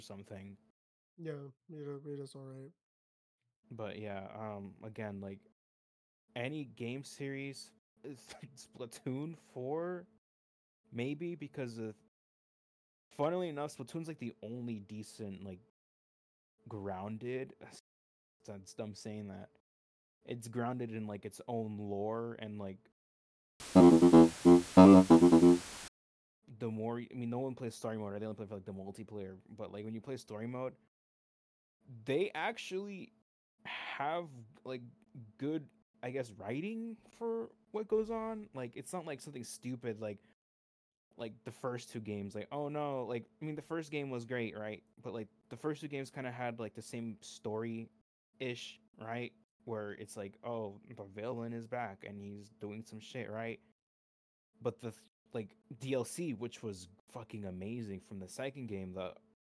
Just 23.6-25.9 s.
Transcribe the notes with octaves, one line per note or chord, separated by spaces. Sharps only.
F#2
F2
E2
F2
E2
F2
F#2
G2
F#2
E2
F2
E2
F2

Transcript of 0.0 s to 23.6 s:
or something. Yeah. It, it is all right. But yeah, um, again, like any game series, Splatoon four, maybe because of. Funnily enough, Splatoon's like the only decent like grounded. That's dumb saying that. It's grounded in like its own lore and like